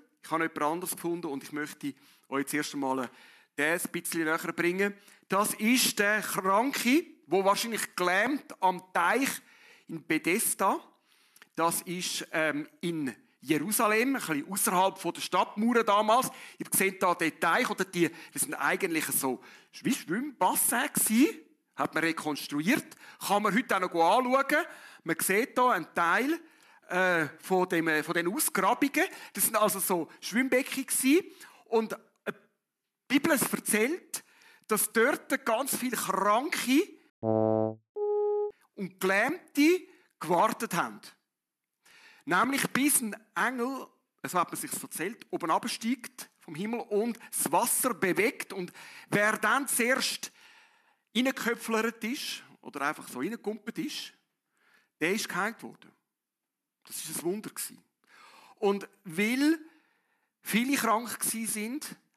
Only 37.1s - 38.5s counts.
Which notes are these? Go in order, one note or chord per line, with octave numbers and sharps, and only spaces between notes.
A2
G#4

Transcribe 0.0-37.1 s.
ich habe etwas anderes gefunden und ich möchte euch zuerst einmal das ein bisschen näher bringen. Das ist der Kranke, wo wahrscheinlich gelähmt am Teich in Bethesda. Das ist ähm, in Jerusalem, ein bisschen außerhalb von der Stadtmauern damals. Ihr seht da den Teich, oder die, das sind eigentlich so wie Schwimmbassin gewesen. Hat man rekonstruiert. Kann man heute auch noch anschauen. Man sieht da einen Teil äh, von, dem, äh, von den Ausgrabungen. Das sind also so Schwimmbecken gewesen. Und die Bibel erzählt, dass dort ganz viele Kranke